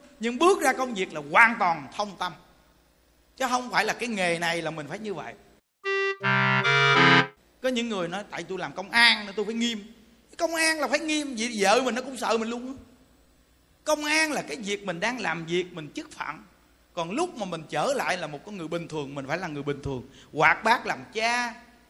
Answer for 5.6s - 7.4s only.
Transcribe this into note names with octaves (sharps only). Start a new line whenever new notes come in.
G4
C3 G3
C#3 G#4 A#4 D6
C#3 F3 C4 E4 G#4 A4